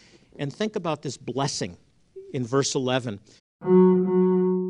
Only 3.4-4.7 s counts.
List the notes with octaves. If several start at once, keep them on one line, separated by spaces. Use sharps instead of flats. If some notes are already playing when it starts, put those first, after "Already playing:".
F#3
F#3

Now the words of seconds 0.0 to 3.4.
And think about this blessing in verse 11.